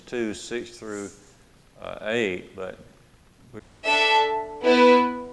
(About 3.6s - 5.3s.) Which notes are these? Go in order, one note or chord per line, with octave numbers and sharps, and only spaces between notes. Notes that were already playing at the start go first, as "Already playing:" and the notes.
D4 A4 E5 A5
B3 E4 B4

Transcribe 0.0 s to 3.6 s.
2, 6 through uh, 8, but we